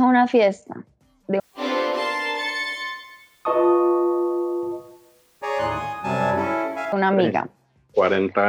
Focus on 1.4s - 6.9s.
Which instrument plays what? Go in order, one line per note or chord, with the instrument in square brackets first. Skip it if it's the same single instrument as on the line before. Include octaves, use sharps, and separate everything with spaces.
[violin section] B3 C4 D4 F4 G4 A4
A#4 A5 C6
C6 A6 C#7
[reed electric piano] F4 B4 D#5 A5 C#6 D#6
[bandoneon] G#4 C#5 D5 G#5 A#5
D#2 A2 C6 F#6
G#5 D#6
F#2 C3 F#3 G3 G#5 A5
C#4 E4 A4
E5 F5 G#5